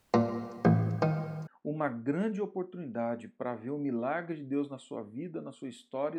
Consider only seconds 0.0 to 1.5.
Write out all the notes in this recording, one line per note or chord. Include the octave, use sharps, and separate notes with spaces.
A#2
A1
D#3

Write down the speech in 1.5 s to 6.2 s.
uma grande oportunidade para ver o milagre de Deus na sua vida, na sua história